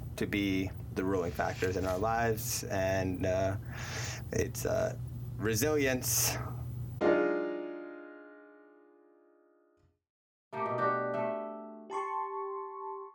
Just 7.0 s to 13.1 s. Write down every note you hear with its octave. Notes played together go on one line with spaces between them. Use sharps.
F#3 G#3 D4 D#4 F4 D#5
A3 A#3 G4
B2
D4 F#4 G4
A3 E5
G4 A5 C6 C#6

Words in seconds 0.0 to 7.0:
to be the ruling factors in our lives, and uh, it's uh, resilience